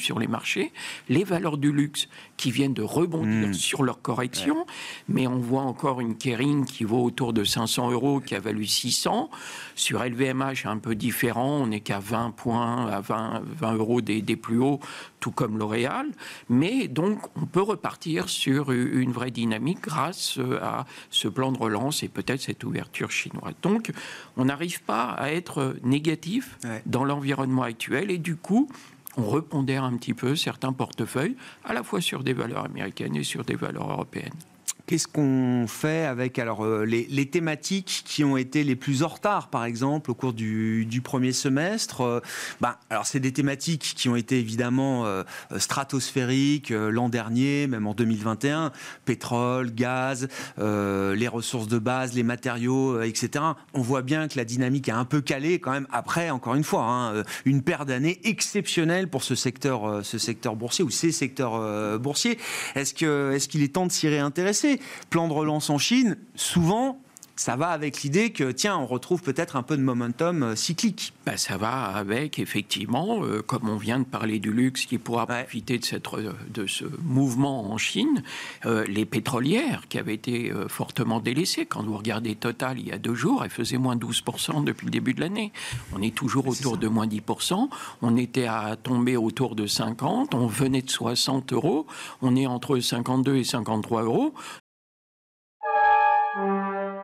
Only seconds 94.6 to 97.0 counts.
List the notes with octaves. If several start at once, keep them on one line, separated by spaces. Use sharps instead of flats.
A4 D5 G#5
G3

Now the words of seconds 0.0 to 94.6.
sur les marchés. Les valeurs du luxe qui viennent de rebondir hmm. sur leur correction, mais on voit encore une Kering qui vaut autour de 500 euros, qui a valu 600. Sur LVMH, un peu différent, on n'est qu'à 20 points, à 20, 20 euros des, des plus hauts, tout comme L'Oréal. Mais donc, on peut repartir sur une vraie dynamique grâce à ce plan de relance et peut-être cette ouverture chinoise. Donc, on n'arrive pas à être négatif dans l'environnement actuel et du coup, on repondère un petit peu certains portefeuilles, à la fois sur des valeurs américaines et sur des valeurs européennes. Qu'est-ce qu'on fait avec alors euh, les, thématiques qui ont été les plus en retard, par exemple, au cours du, premier semestre euh, ben, alors c'est des thématiques qui ont été évidemment euh, stratosphériques l'an dernier, même en 2021, pétrole, gaz, les ressources de base, les matériaux, etc. On voit bien que la dynamique a un peu calé quand même. Après, encore une fois, hein, une paire d'années exceptionnelle pour ce secteur, ce secteur boursier ou ces secteurs boursiers. Est-ce que est-ce qu'il est temps de s'y réintéresser? Plan de relance en Chine, souvent, ça va avec l'idée que, tiens, on retrouve peut-être un peu de momentum euh, cyclique. Ben, ça va avec, effectivement, euh, comme on vient de parler du luxe qui pourra profiter de, cette, de ce mouvement en Chine, euh, les pétrolières qui avaient été fortement délaissées. Quand vous regardez Total il y a deux jours, elle faisait moins 12% depuis le début de l'année. On est toujours autour de moins 10%. On était à tomber autour de 50. On venait de 60 euros. On est entre 52 et 53 euros.